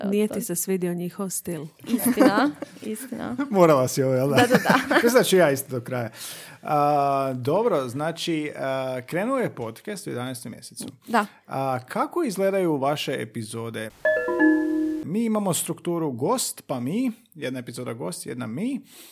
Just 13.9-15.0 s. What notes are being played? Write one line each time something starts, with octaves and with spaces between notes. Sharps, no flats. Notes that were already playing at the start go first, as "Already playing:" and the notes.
D#5
B4
F4
D#4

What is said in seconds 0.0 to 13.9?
od Nije toga. ti se svidio njihov stil. Istina, istina. Morala si ovo, jel da? Da, da, da. znači ja isto do kraja. A, dobro, znači, a, krenuo je podcast u 11. mjesecu. Da. A, kako izgledaju vaše epizode?